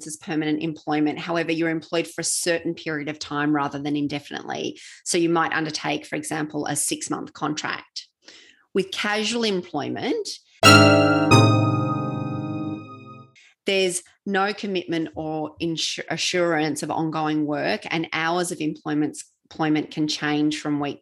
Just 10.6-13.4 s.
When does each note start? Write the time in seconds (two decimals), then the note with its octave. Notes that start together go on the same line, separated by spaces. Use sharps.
10.63 G#2 D#3 D4 E5 E6 F6
11.31 A2 C3 D#6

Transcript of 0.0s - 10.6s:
as permanent employment. However, you're employed for a certain period of time rather than indefinitely. So you might undertake, for example, a six month contract. With casual employment,